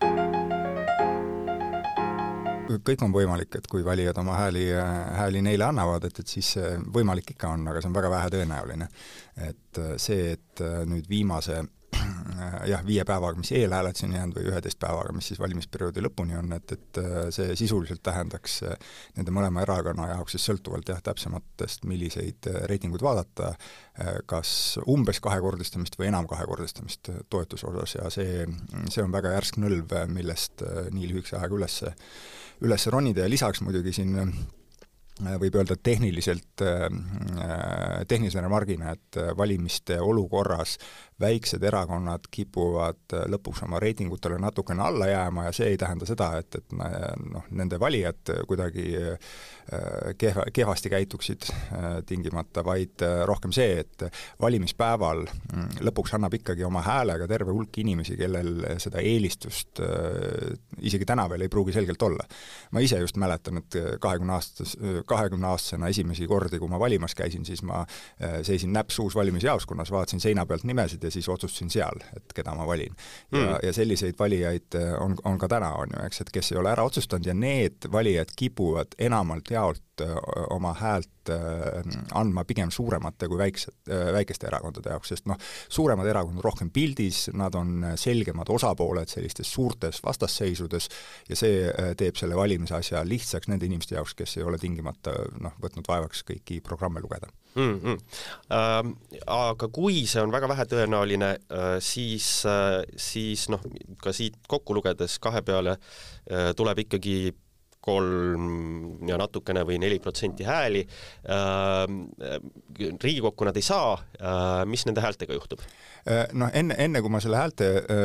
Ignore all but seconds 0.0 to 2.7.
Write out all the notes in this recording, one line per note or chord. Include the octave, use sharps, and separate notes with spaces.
F2 F3 G#3 G#5
F5
G#5
F5
C#5
D#5
F5
F2 F3 G#3 G#5
F5
G#5
F5
G#5
G#2 F3 G#3 G#5
G#5
F5